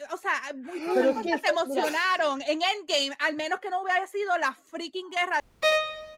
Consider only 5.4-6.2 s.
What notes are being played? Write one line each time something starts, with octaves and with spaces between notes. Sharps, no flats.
D#5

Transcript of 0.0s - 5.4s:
o sea, cosas que se emocionaron en Endgame, al menos que no hubiera sido la freaking guerra